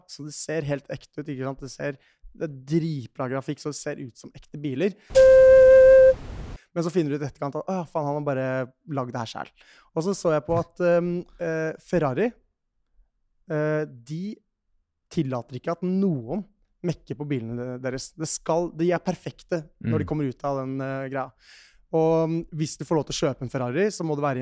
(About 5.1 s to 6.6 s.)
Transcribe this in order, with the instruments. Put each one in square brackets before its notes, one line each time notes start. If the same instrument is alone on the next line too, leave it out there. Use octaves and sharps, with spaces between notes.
[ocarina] C5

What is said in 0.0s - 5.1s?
Så det ser helt ekte ut, ikke sant? Det ser det er dritbra grafikk, så det ser ut som ekte biler.